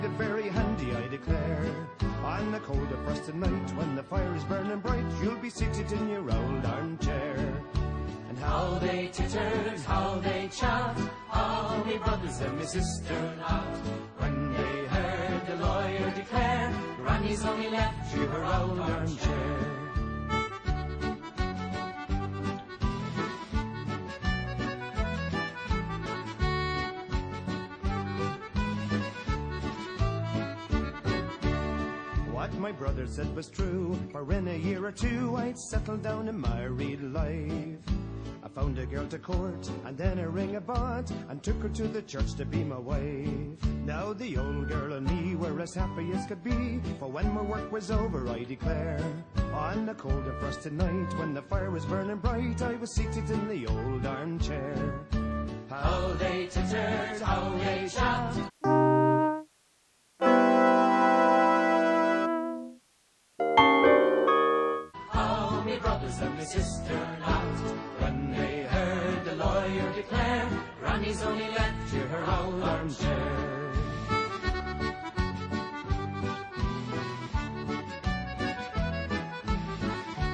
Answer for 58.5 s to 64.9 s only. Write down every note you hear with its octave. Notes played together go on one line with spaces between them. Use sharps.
C3 D#4 G4
G3 B3 C4 E4 B4 C5 E5
D#2 F5
C#4 A5 C#6 C7 G7
D4 F#4 A#4 C5 D5
C#6 D#6 G#6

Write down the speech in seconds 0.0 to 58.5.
it very handy, I declare. On the cold of frosted night, when the fire is burning bright, you'll be seated in your old armchair. And how they tittered, how they chat, how me brothers and me sister laughed. When they heard the lawyer declare, Granny's only left you her old armchair. My brother said was true. For in a year or two, I'd settle down in married life. I found a girl to court, and then a ring I bought, and took her to the church to be my wife. Now the old girl and me were as happy as could be, for when my work was over, I declare. On a cold and frosty night, when the fire was burning bright, I was seated in the old armchair. How they tittered, how they chat,